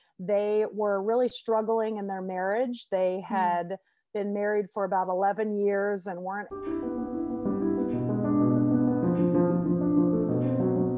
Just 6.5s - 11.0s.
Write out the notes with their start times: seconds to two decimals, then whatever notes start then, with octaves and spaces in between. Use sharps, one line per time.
6.51 G4
6.67 E4
6.83 B3
6.98 B3
7.14 E4
7.30 B3
7.45 G3
7.61 E4
7.77 B3
7.93 B2
8.09 G#3
8.24 D4
8.40 B2
8.56 D4
8.71 B3
8.87 B3
9.03 F3
9.19 F3
9.34 F3
9.50 F3
9.66 F3
9.81 D4
9.97 F3
10.13 A3
10.29 B2
10.44 C4
10.60 F#3
10.76 F#3